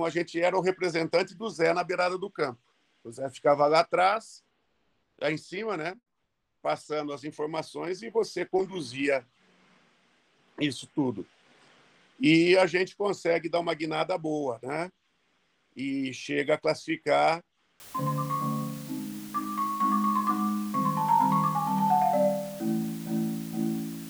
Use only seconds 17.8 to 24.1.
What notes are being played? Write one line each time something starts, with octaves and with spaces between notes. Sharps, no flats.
D3 F3 A3 C#4 C6
C6
D6
C#6
D3 F3 A3 C#4
G#3 C4 D#4
G#3 C4 D#4 D6
C#6
G#3 C4 D#4 C#6
D6
C#6
C6
G#3 C4 D#4 D6
D#3 G3 C4 C#6
C6
A5
A#5
D#3 G3 C4 B5
C#6
D6
G#5
D#3 G3 C4 A5
A5
F#5
F5
D#3 G3 C4 D5
E3 A3 C#4 E4
E3 A3 C#4 E4
E3 A3 C#4 E4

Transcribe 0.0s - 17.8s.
a gente era o representante do Zé na beirada do campo. O Zé ficava lá atrás, lá em cima, né? passando as informações e você conduzia isso tudo. E a gente consegue dar uma guinada boa, né? E chega a classificar